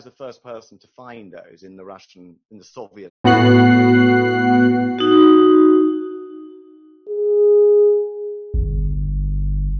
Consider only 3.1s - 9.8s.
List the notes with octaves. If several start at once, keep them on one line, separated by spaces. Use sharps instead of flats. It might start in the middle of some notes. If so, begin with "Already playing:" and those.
A2 B3 F#4 F#5 F#6 C7
D#4 F#4
G#4
G1